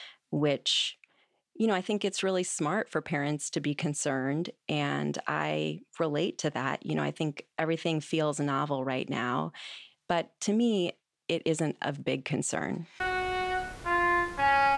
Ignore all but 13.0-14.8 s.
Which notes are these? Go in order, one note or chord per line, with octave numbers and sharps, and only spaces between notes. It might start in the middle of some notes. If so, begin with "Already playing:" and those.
Already playing: F#4
F4
C#4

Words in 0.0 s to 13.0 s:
which you know, I think it's really smart for parents to be concerned. And I relate to that. You know, I think everything feels novel right now. But to me, it isn't of big concern.